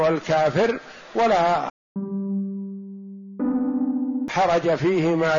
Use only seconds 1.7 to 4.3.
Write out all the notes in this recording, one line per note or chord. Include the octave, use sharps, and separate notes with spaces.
G3
B3 C4 D4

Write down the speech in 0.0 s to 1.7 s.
والكافر ولا